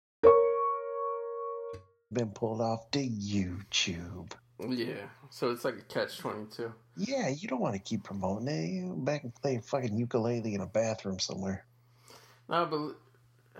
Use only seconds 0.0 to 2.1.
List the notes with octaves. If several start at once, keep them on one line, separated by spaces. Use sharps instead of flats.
A#4 C#5 C#6